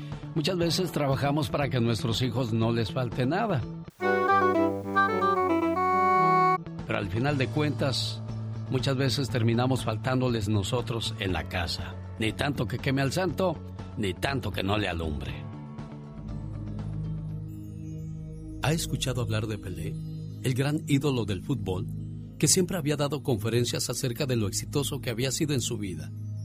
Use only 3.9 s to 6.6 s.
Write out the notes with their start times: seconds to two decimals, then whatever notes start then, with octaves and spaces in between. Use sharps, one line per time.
4.00 G2 F#4
4.27 G2 G4
4.41 F#4
4.55 G2 E4
4.82 G2
4.95 G4
5.08 F#3 A4
5.21 G4
5.35 F#2 F#4
5.49 E4
5.62 F#2 E4
5.76 F#4
5.89 G3
6.16 E3